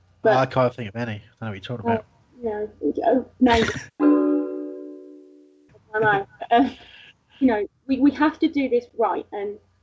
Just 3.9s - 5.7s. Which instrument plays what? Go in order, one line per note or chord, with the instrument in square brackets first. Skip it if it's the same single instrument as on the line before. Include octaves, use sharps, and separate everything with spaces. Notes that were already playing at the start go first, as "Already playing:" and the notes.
[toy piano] D4 F#4 A4 B4 D5